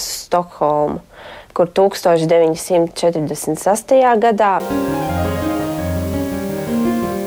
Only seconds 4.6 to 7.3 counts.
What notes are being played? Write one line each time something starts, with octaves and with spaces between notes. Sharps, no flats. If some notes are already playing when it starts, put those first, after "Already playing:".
Already playing: G3 F4 G4 A#4 C5
C#4
D#3
G#5
G5
F2 F5
D#5
G#3 C#5
D#5
D#4
F5
D#3 D#5
F2 C#5
G3
C#4
G3
D#3
C#5
A#3 C5
F4
G3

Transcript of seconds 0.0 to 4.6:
uz Stokholmu, kur 1946. gadā